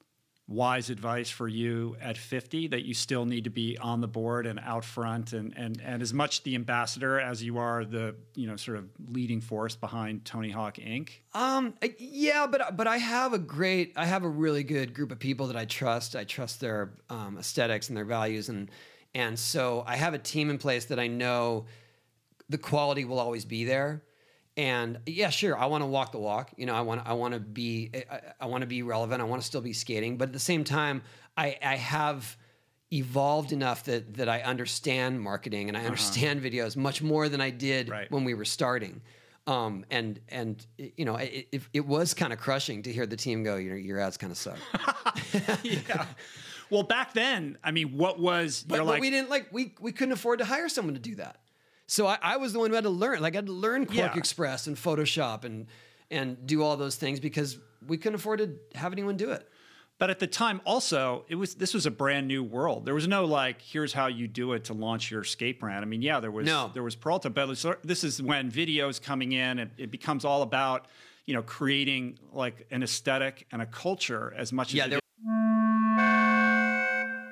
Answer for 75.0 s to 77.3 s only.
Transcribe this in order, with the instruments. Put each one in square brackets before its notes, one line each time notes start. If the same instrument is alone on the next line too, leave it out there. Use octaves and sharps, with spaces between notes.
[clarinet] A3
[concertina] C5 F#5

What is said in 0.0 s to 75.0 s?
wise advice for you at 50 that you still need to be on the board and out front and and and as much the ambassador as you are the you know sort of leading force behind Tony Hawk Inc. Um, yeah, but but I have a great, I have a really good group of people that I trust. I trust their um, aesthetics and their values, and and so I have a team in place that I know the quality will always be there. And yeah, sure, I want to walk the walk. You know, I want I want to be I, I want to be relevant. I want to still be skating, but at the same time, I I have evolved enough that that I understand marketing and I understand videos much more than I did Right. when we were starting. Um, and and you know, it, it, it was kind of crushing to hear the team go, your your ads kind of suck. yeah. Well, back then, I mean, what was But, but like we didn't like we we couldn't afford to hire someone to do that. So I, I was the one who had to learn. Like I had to learn Quark Yeah. Express and Photoshop and and do all those things because we couldn't afford to have anyone do it. But at the time, also, it was this was a brand new world. There was no like, here's how you do it to launch your skate brand. I mean, yeah, there was No. there was Peralta, but this is when videos coming in, and it becomes all about you know creating like an aesthetic and a culture as much Yeah, as there it